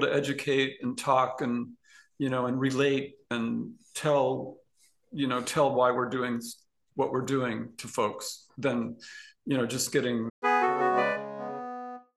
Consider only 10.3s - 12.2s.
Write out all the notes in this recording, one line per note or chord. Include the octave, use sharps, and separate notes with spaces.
B3 G#4 B4
F#4 A4
C#3
F#4
G#3
B4 D5
C#3
B3